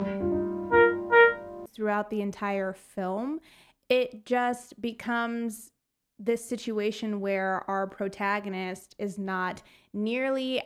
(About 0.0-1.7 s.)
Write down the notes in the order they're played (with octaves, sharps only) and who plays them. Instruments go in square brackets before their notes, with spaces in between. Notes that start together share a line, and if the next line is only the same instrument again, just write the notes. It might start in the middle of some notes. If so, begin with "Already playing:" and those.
Already playing: [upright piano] G3
F4
D#4
[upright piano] F4 [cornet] A#4
[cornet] A#4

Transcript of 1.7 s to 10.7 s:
throughout the entire film, it just becomes this situation where our protagonist is not nearly